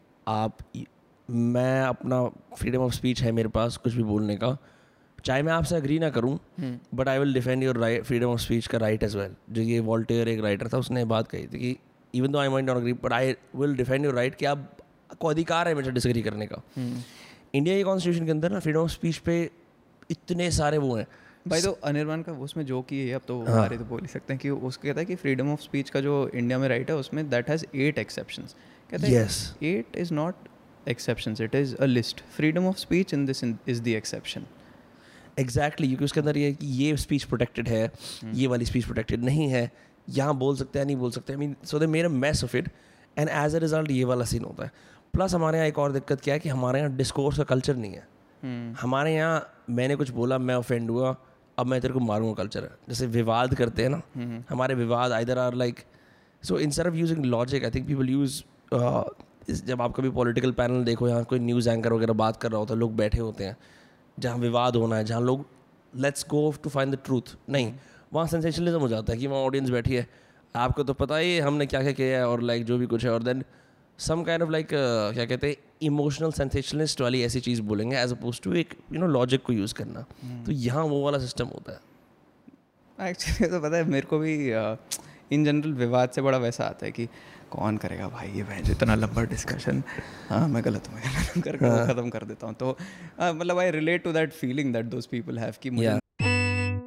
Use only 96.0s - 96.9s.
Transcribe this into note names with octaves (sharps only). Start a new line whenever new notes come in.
G2 B3 E7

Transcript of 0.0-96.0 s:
आप मैं अपना फ्रीडम ऑफ़ स्पीच है मेरे पास कुछ भी बोलने का। चाहे मैं आपसे अग्री ना करूँ but I will defend your right freedom of speech का राइट एज वेल जो ये वॉल्टेयर एक राइटर था उसने बात कही थी कि even though I mind not agree but I will defend your right कि आप को अधिकार है मेरे डिसग्री करने का। इंडिया के कॉन्स्टिट्यूशन के अंदर ना फ्रीडम ऑफ़ स्पीच पे इतने सारे वो हैं। भाई तो अनिर्बान का उसमें जो की है अब तो हाँ. तो बोल ही सकते हैं कि उसके कहता है कि फ्रीडम ऑफ़ स्पीच का जो इंडिया में राइट है उसमें दैट हैज़ एट एक्सेप्शन कहते हैं it is not exceptions it is a list freedom of speech in this is the exception exactly क्योंकि उसके अंदर ये कि ये स्पीच प्रोटेक्टेड है hmm. ये वाली स्पीच प्रोटेक्टेड नहीं है यहाँ बोल सकते हैं नहीं बोल सकते आई mean so they mere mess of it and as a result ये वाला सीन होता है प्लस हमारे यहाँ एक और दिक्कत क्या है कि हमारे यहाँ डिस्कोर्स का कल्चर नहीं है hmm. हमारे यहाँ मैंने कुछ बोला मैं ऑफेंड हुआ अब मैं तेरे को मारूँगा कल्चर है जैसे विवाद करते हैं ना hmm. हमारे विवाद either are like so instead of using logic I think people use जब आप कभी पॉलिटिकल पैनल देखो यहाँ कोई न्यूज़ एंकर वगैरह बात कर रहा होता है लोग बैठे होते हैं जहाँ विवाद होना है जहाँ लोग let's go to find the truth नहीं वहाँ सेंसेशनलिज्म हो जाता है कि वहाँ ऑडियंस बैठी है। आपको तो पता ही हमने क्या क्या किया है और लाइक जो भी कुछ है और then some kind of like क्या कहते हैं इमोशनल सेंसेशनलिस्ट वाली ऐसी चीज़ बोलेंगे एज अपोज टू एक यू नो लॉजिक को यूज़ करना। Hmm. तो यहाँ वो वाला सिस्टम होता है। एक्चुअली तो पता है मेरे को भी इन जनरल विवाद से बड़ा वैसा आता है कि कौन करेगा भाई ये बहन? इतना लंबा डिस्कशन हाँ मैं गलत हूँ करके हाँ. ख़त्म कर देता हूँ। तो मतलब I relate to that feeling that those people have कि मुझे yeah.